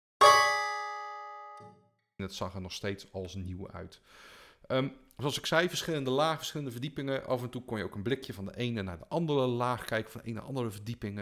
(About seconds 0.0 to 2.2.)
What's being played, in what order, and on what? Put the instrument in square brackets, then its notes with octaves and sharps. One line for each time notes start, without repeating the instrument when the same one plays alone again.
[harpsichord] G#4 D5 B5 [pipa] C#6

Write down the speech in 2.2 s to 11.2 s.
Het zag er nog steeds als nieuw uit. Um, zoals ik zei, verschillende lagen, verschillende verdiepingen. Af en toe kon je ook een blikje van de ene naar de andere laag kijken, van de ene naar andere verdiepingen.